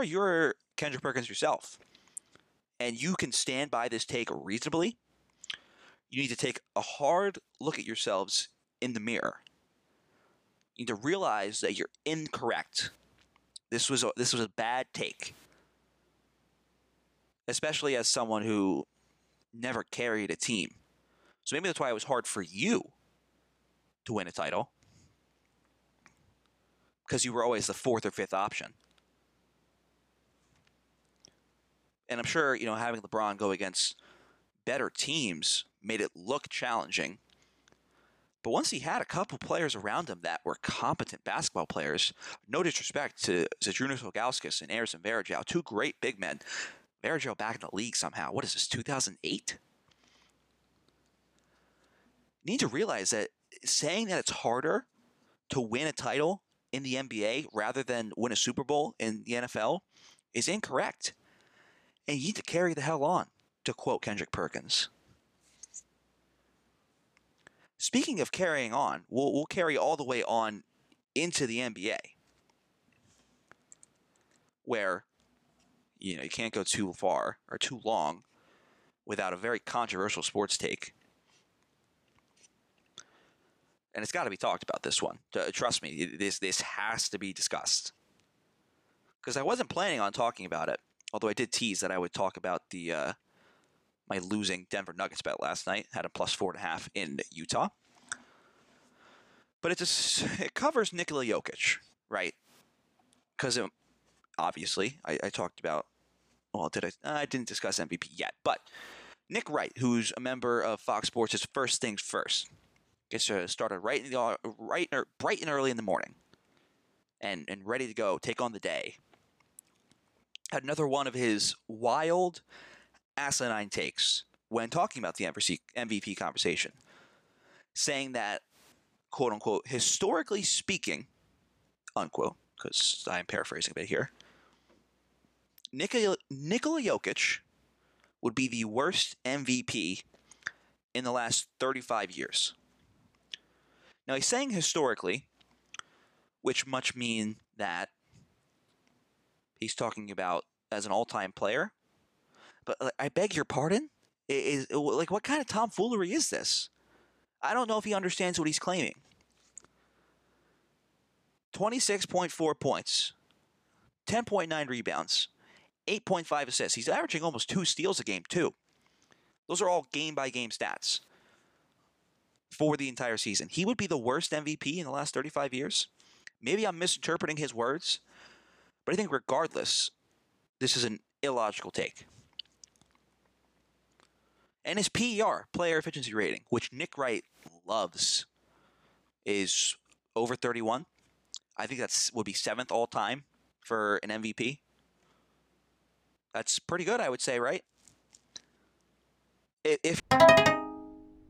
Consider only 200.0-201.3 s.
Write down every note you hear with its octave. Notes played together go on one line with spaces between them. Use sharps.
C4
E4
D#5
G#4
D#4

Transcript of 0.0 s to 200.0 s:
you're Kendrick Perkins yourself and you can stand by this take reasonably, you need to take a hard look at yourselves in the mirror. You need to realize that you're incorrect. This was a, this was a bad take. Especially as someone who never carried a team. So maybe that's why it was hard for you to win a title. Because you were always the fourth or fifth option. And I'm sure, you know, having LeBron go against better teams made it look challenging. But once he had a couple players around him that were competent basketball players, no disrespect to Zydrunas Ilgauskas and Anderson Varejao, two great big men. Varejao back in the league somehow. What is this, 2008? You need to realize that saying that it's harder to win a title in the NBA rather than win a Super Bowl in the NFL is incorrect. And you need to carry the hell on, to quote Kendrick Perkins. Speaking of carrying on, we'll, we'll carry all the way on into the NBA, where you know you can't go too far or too long without a very controversial sports take. And it's got to be talked about this one. Trust me, this this has to be discussed. Because I wasn't planning on talking about it, although I did tease that I would talk about the uh, my losing Denver Nuggets bet last night. Had a plus four and a half in Utah. But it just it covers Nikola Jokic, right? Because obviously I, I, talked about. Well, did I? I didn't discuss MVP yet, but Nick Wright, who's a member of Fox Sports, is first things first. Gets started right in the right bright and early in the morning, and and ready to go take on the day. Had another one of his wild, asinine takes when talking about the MVP conversation, saying that quote unquote, historically speaking, unquote, because I'm paraphrasing a bit here, Nikola, Nikola Jokic would be the worst MVP in the last 35 years. Now he's saying historically, which much mean that he's talking about as an all-time player. But I beg your pardon, is like what kind of tomfoolery is this? I don't know if he understands what he's claiming. 26.4 points, 10.9 rebounds, 8.5 assists. He's averaging almost two steals a game, too. Those are all game by game stats for the entire season. He would be the worst MVP in the last 35 years. Maybe I'm misinterpreting his words, but I think regardless, this is an illogical take. And his PER, player efficiency rating, which Nick Wright loves, is over 31. I think that's would be seventh all time for an MVP. That's pretty good, I would say, right? If